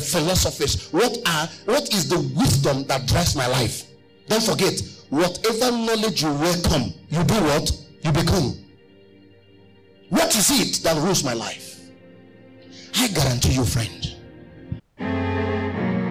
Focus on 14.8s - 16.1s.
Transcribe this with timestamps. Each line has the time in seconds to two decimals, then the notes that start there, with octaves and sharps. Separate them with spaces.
14.99 F#2 A3 C4 G#4
15.73 G#2 B2 D#3 F#3 A#3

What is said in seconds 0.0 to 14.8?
philosophies? What are what is the wisdom that drives my life? Don't forget, whatever knowledge you welcome, you do what? You become. What is it that rules my life? I guarantee you, friend,